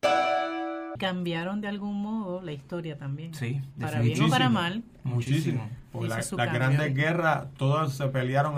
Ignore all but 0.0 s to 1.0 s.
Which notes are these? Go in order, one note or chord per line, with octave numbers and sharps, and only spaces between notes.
E4 D5 F#5